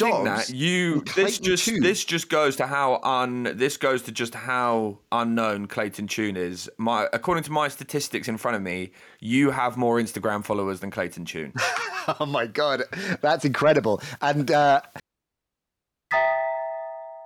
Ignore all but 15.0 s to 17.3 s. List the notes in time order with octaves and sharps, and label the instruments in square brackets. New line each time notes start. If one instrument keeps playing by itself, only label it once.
[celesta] E5 G5 A#5 D#6 A6 B6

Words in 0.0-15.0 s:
Think that you this just Tune. this just goes to how un this goes to just how unknown Clayton Tune is. My according to my statistics in front of me, you have more Instagram followers than Clayton Tune. oh my god, that's incredible! And uh,